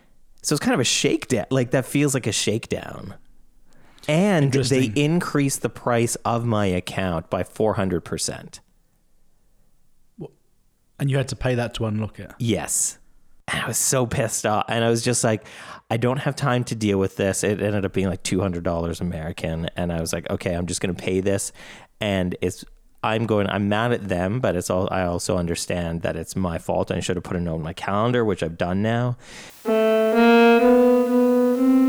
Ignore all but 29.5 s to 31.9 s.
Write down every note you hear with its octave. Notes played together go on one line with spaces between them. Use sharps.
A3
A#3
B3
B3
C4